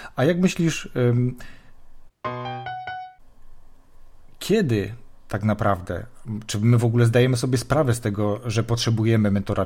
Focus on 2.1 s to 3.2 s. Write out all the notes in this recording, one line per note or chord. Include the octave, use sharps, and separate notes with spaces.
B2 C6
G5
F#5
F#5